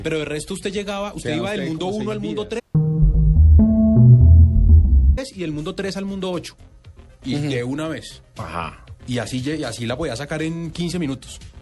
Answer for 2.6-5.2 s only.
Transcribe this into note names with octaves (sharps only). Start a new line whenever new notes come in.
D#3
F#1
A1
D#2
A3
B2
E2
F#1
D#2
C2